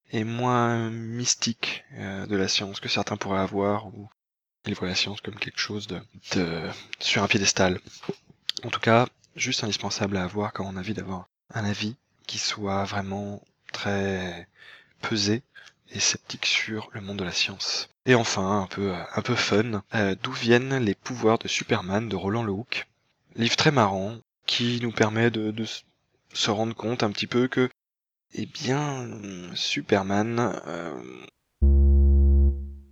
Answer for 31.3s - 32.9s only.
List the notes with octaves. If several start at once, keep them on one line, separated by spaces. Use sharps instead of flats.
C#2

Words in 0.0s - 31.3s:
moins mystique de la science que certains pourraient avoir, ou ils voient la science comme quelque chose de, de sur un piédestal. En tout cas, juste indispensable à avoir quand on a envie d'avoir un avis qui soit vraiment très pesé et sceptique sur le monde de la science. Et enfin, un peu, un peu fun, euh, d'où viennent les pouvoirs de Superman de Roland Lehoucq. Livre très marrant qui nous permet de, se rendre compte un petit peu que, eh bien, Superman, euh,